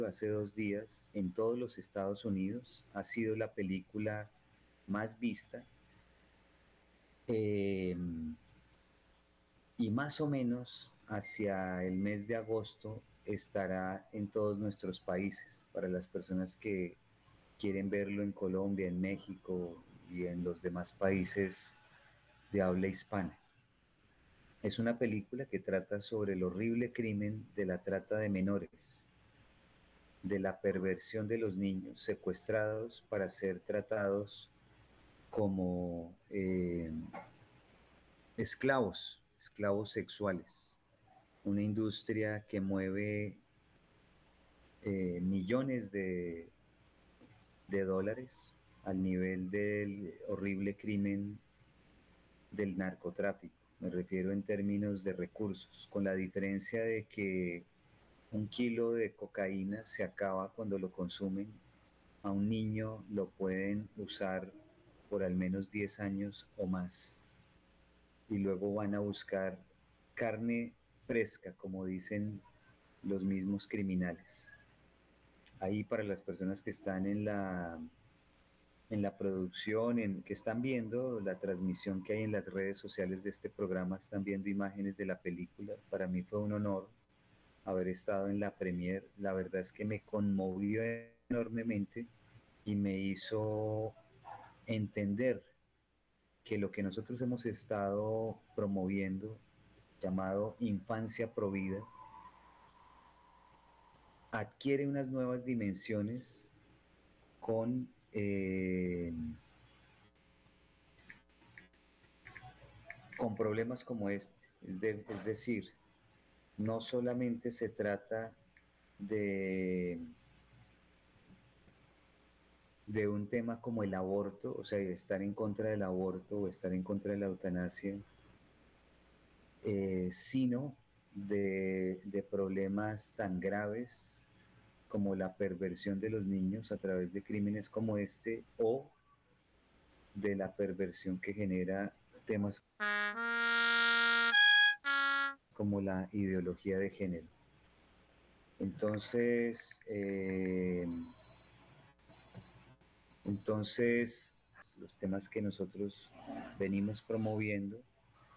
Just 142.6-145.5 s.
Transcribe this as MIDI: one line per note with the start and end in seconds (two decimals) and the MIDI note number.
142.80 143.09 56
143.16 144.32 58
144.32 144.70 80
144.85 145.29 61